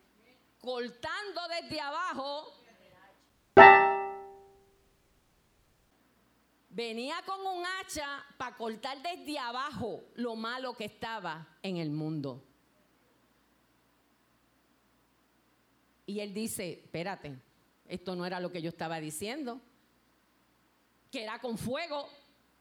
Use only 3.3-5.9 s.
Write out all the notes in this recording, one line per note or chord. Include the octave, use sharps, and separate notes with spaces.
G4 E5 A5 A#5